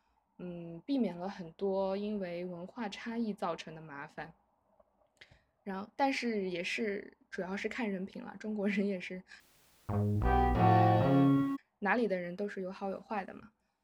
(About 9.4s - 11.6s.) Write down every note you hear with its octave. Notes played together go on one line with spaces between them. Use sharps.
G#2
B1 B3 G4
F2 A2 F#4
C#3 C#4